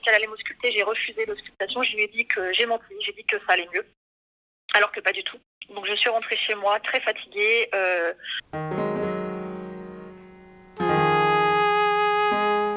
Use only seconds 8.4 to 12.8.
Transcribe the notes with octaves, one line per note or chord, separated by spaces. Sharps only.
D#3
F#3
G#3
G#3
F#3
F3 G#4
D#3
F3
G#3